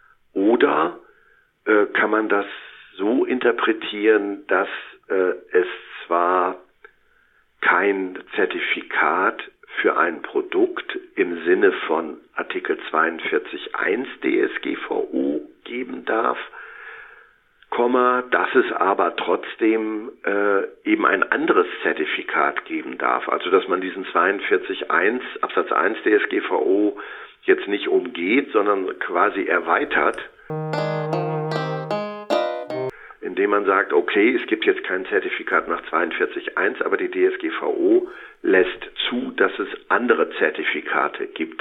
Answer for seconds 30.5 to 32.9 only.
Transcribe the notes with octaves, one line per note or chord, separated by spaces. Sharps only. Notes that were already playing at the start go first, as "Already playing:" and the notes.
Already playing: D#3
G#3 D4
F3
C4 G4
G#3
D4 F4 B4 D#5
C3 D#3